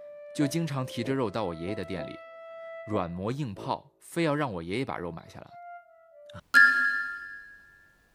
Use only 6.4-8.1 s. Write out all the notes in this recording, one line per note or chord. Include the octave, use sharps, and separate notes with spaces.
F6 G#6 A6